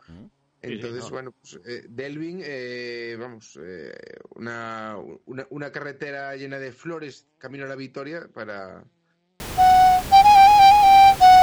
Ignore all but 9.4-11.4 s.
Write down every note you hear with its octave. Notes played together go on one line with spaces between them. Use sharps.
F#5
G5
G#5
G5
G#5
G5
G#5
G5
F#5